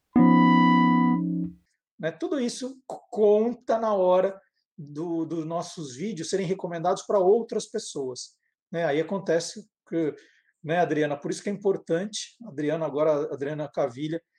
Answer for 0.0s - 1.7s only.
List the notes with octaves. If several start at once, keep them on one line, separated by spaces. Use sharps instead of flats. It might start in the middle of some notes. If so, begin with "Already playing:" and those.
F3 B3 C#4 D#4 B5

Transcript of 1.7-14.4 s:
Né? Tudo isso conta na hora dos do nossos vídeos serem recomendados para outras pessoas. Né? Aí acontece que, né, Adriana, por isso que é importante, Adriana agora, Adriana Cavilha,